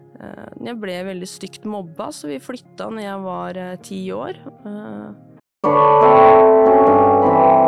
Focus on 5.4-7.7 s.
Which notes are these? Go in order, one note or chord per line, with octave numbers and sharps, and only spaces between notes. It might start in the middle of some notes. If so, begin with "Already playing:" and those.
D3 B4 C#5 D5
C4 A4 C#5 E5
C#4 F#4
G2
E3 C4 B5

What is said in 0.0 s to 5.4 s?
jeg ble veldig stygt mobba, så vi flytta når jeg var eh, ti år. Eh,